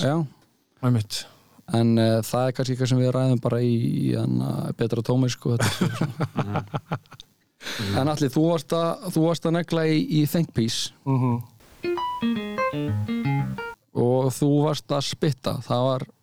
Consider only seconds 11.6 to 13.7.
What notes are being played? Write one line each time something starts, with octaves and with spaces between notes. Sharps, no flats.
F4
B5
A#3
G#3
C5
D3
G#2
A#3
C#3
C2
A#4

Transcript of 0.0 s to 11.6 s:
Já. Það er mitt En uh, það er kannski eitthvað sem við ræðum bara í, í hann betra tómi sko þetta er svona. En allir, þú varst að þú varst að negla í, í Think Piece Mhm.